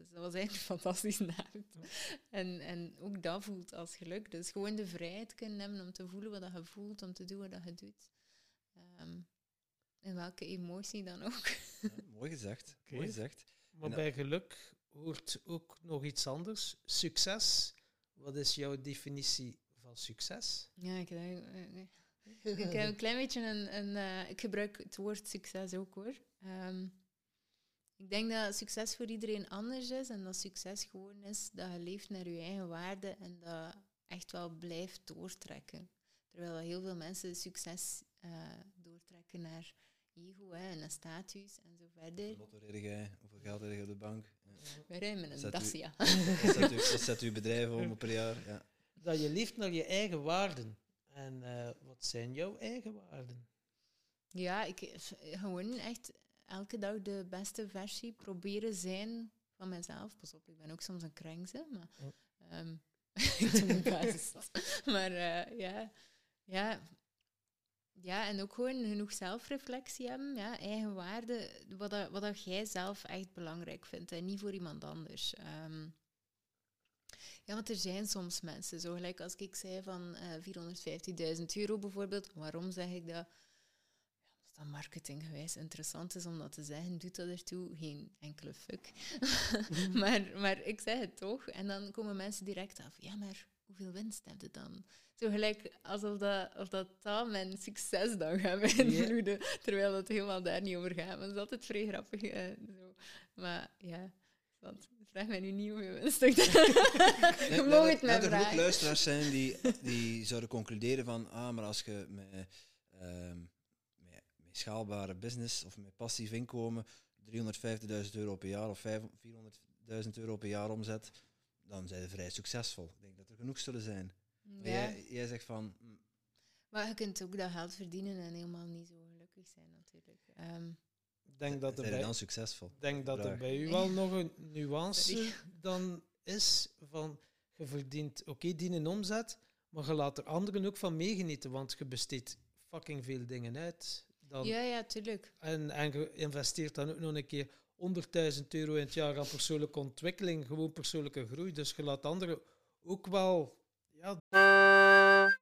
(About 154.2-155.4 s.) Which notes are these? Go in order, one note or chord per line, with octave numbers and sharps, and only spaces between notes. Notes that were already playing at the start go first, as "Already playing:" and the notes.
G3 G6